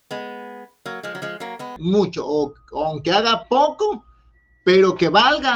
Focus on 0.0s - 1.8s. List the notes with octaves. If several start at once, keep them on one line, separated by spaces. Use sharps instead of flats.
G#3 B3
F#3 A#3
F3 G#3
F#3
F3 G#3
F#3 A#3
G#3 B3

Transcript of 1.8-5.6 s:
mucho, o aunque haga poco, pero que valga